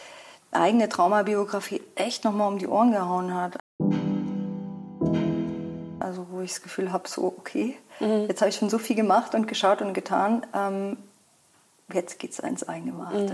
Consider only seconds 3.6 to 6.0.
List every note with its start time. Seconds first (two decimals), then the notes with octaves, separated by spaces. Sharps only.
3.80 E3 G3 B3 D4
5.01 E3 G#3 B3 E4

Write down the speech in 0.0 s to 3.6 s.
eigene Traumabiografie echt nochmal um die Ohren gehauen hat.